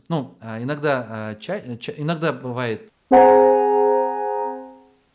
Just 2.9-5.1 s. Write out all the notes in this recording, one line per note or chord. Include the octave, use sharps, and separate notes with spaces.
C4 G#4 C5 F#5 G#5 A#5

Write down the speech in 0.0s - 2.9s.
Ну, а иногда, а, чай, чай, иногда бывает,